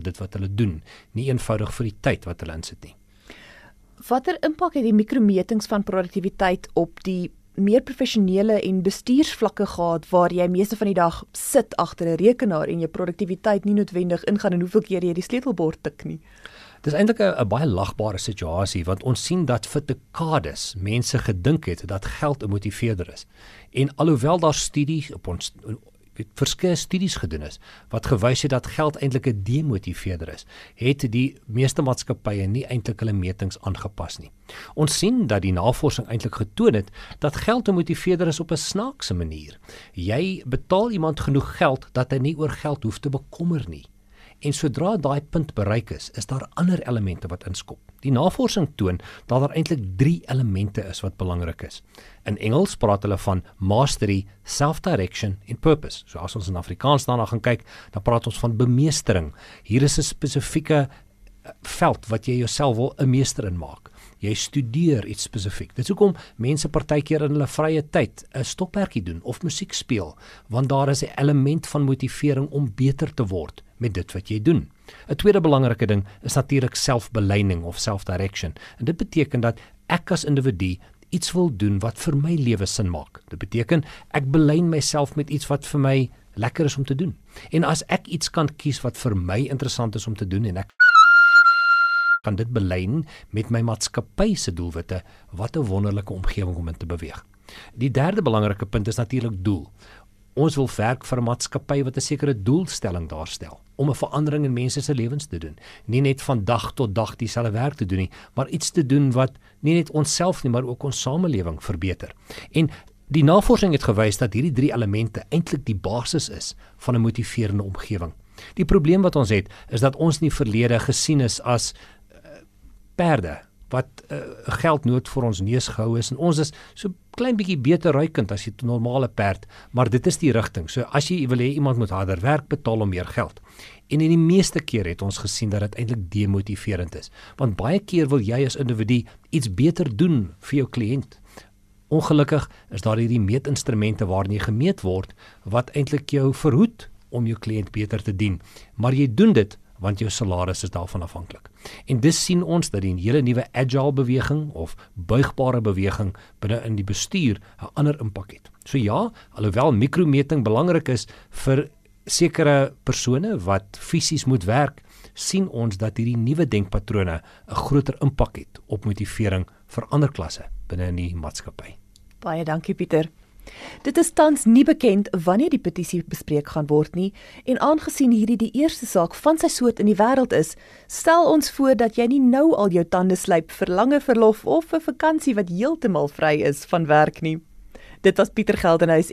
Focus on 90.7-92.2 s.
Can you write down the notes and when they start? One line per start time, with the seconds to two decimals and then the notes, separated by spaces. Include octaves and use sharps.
90.79 F#6
90.88 F6
90.94 E6
91.02 F6
91.44 F6